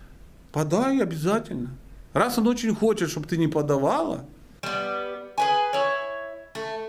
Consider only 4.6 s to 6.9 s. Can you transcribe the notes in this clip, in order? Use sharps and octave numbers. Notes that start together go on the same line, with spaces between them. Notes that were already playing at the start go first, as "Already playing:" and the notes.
G3 B3
G#4 B4 G#5
E4 C#5
A3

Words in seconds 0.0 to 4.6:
Подай обязательно. Раз он очень хочет, чтобы ты не подавала,